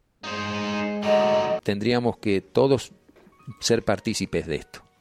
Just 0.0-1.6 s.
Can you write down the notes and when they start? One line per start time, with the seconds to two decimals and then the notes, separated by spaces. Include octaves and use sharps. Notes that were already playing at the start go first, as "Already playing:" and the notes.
0.24 G#3 D#4 C5
1.03 D3 F#3 D#5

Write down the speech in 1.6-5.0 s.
tendríamos que todos ser partícipes de esto,